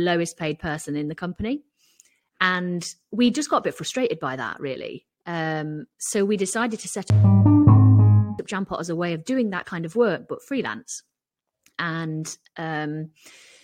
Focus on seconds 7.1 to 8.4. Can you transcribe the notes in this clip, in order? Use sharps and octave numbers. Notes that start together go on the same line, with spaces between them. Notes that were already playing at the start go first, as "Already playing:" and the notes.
Already playing: G#2
G3
D4
G#2 C4
G#3